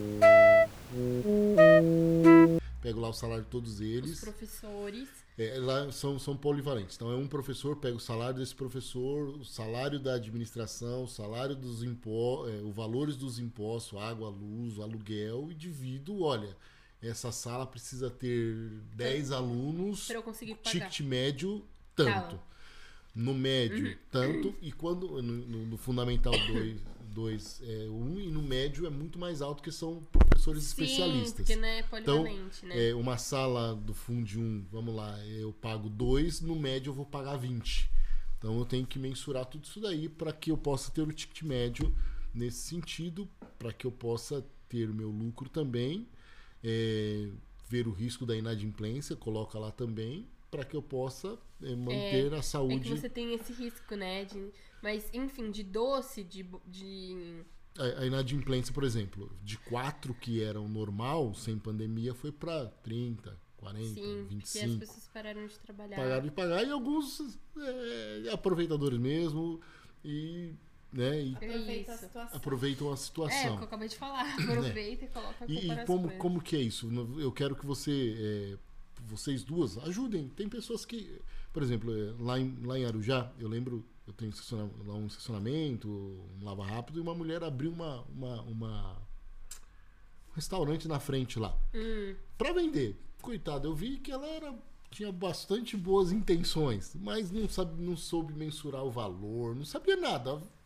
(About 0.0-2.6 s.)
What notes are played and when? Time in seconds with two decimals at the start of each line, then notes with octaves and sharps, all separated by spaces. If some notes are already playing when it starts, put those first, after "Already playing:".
Already playing: G#2
0.22 E5
0.90 B2
1.24 G#3
1.56 E3 D#5
2.24 E4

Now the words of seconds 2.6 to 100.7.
pego lá o salário de todos eles. Os professores. É, lá são, são polivalentes. Então é um professor, pego o salário desse professor, o salário da administração, o salário dos impostos, é, os valores dos impostos, água, luz, aluguel, e divido, olha. Essa sala precisa ter 10 alunos. Para eu conseguir pagar. Ticket médio, tanto. Tá no médio uhum. tanto e quando no, no, fundamental 2 é 1 um, e no médio é muito mais alto que são professores Sim, especialistas. Porque não é então, né? É, uma sala do Fundo 1, um, vamos lá, eu pago 2, no médio eu vou pagar 20. Então eu tenho que mensurar tudo isso daí para que eu possa ter o ticket médio nesse sentido, para que eu possa ter o meu lucro também, é, ver o risco da inadimplência, coloca lá também, para que eu possa é, manter é, a saúde. É que você tem esse risco, né? De, mas, enfim, de doce, de. de... A, a inadimplência, por exemplo, de quatro que eram normal, sem pandemia, foi para 30, 40, Sim, 25. Sim, as pessoas pararam de trabalhar. Pararam de pagar e alguns é, aproveitadores mesmo. E né? E Aproveita a situação. Aproveitam a situação. É, o que eu acabei de falar. Aproveita é. e coloca a E, e como, como que é isso? Eu quero que você é, vocês duas ajudem. Tem pessoas que, por exemplo, é, lá em, lá em Arujá, eu lembro, eu tenho lá um estacionamento, um lava rápido, e uma mulher abriu uma, uma, uma um restaurante na frente lá hum. para vender. Coitada, eu vi que ela era tinha bastante boas intenções, mas não sabe, não soube mensurar o valor, não sabia nada.